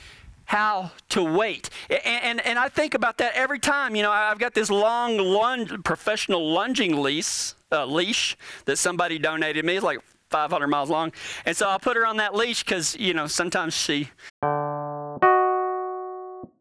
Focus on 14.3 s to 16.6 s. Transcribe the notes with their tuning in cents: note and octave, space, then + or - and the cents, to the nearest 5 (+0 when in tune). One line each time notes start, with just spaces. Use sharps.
D3 -5 G5 -30
F#4 +0 D#5 -10